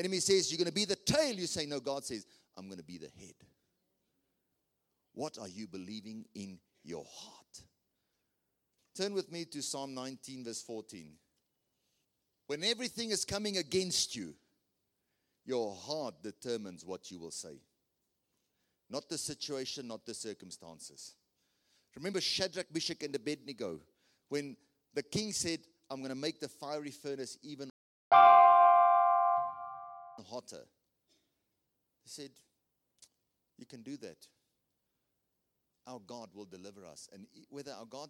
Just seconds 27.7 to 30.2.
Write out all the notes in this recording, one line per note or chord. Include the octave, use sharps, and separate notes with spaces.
F5 G5 C6 D6